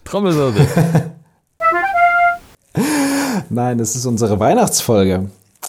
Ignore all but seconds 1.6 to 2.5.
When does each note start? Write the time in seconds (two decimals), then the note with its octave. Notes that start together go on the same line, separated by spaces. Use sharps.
1.61 E5
1.72 F4
1.83 G5
1.94 F5